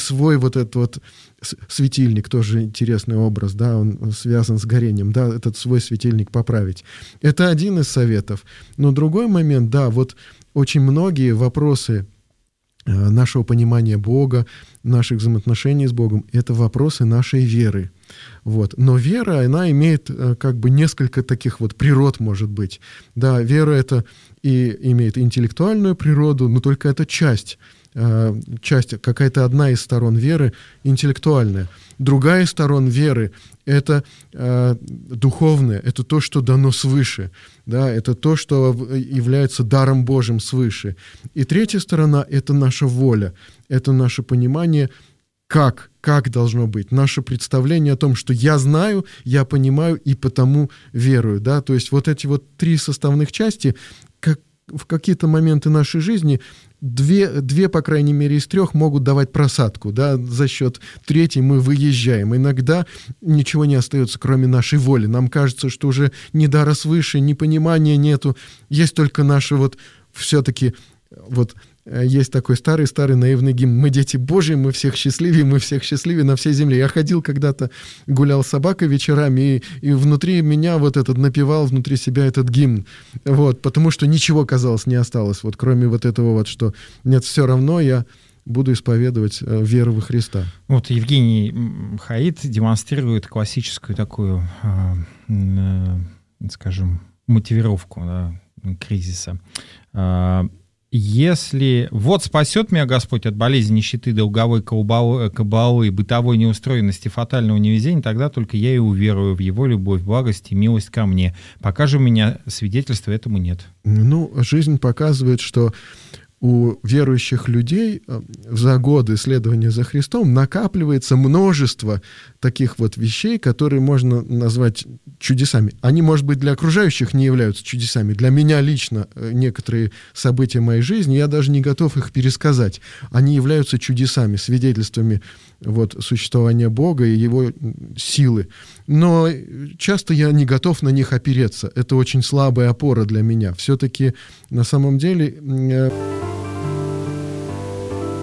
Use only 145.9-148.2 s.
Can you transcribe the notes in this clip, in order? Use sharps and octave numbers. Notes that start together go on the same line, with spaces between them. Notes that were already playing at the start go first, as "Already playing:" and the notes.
Already playing: G2 D3 G4
A4
E4
G2 F4
G4
F4
D3 E4
D3 G4
G2 B3
G2 D4
E4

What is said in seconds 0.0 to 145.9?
свой вот этот вот светильник, тоже интересный образ, да, он связан с горением, да, этот свой светильник поправить. Это один из советов. Но другой момент, да, вот очень многие вопросы э, нашего понимания Бога, наших взаимоотношений с Богом, это вопросы нашей веры. Вот. Но вера, она имеет э, как бы несколько таких вот природ, может быть. Да, вера это и имеет интеллектуальную природу, но только это часть Э, часть, какая-то одна из сторон веры интеллектуальная. Другая сторон веры— это э, духовное, это то, что дано свыше, да, это то, что является даром Божьим свыше. И третья сторона— это наша воля, это наше понимание, как, как должно быть, наше представление о том, что я знаю, я понимаю и потому верую, да, то есть вот эти вот три составных части, в какие-то моменты нашей жизни две, две, по крайней мере, из трех могут давать просадку, да, за счет третьей мы выезжаем. Иногда ничего не остается, кроме нашей воли. Нам кажется, что уже ни дара свыше, ни понимания нету, есть только наши вот все-таки вот есть такой старый-старый наивный гимн. Мы дети Божьи, мы всех счастливее, мы всех счастливее на всей земле. Я ходил когда-то, гулял с собакой вечерами, и, и внутри меня вот этот напевал, внутри себя этот гимн. Вот, потому что ничего, казалось, не осталось, вот кроме вот этого вот, что нет, все равно я буду исповедовать э, веру во Христа. Вот Евгений Хаид демонстрирует классическую такую, э, э, скажем, мотивировку да, кризиса. Если вот спасет меня Господь от болезни, нищеты, долговой кабалы, кабалы бытовой неустроенности, фатального невезения, тогда только я и уверую в Его любовь, благость и милость ко мне. Пока же у меня свидетельства этому нет. Ну, жизнь показывает, что у верующих людей э, за годы следования за Христом накапливается множество таких вот вещей, которые можно назвать чудесами. Они, может быть, для окружающих не являются чудесами. Для меня лично э, некоторые события моей жизни, я даже не готов их пересказать. Они являются чудесами, свидетельствами вот, существования Бога и Его силы. Но часто я не готов на них опереться. Это очень слабая опора для меня. Все-таки на самом деле э,